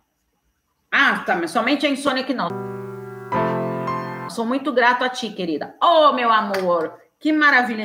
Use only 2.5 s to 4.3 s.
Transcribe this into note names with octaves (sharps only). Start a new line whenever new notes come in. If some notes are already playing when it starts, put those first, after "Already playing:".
Already playing: B2 G3
C3 F3 A3 B5
C6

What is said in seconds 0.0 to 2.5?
Ah, tá, mas somente a insônia que não.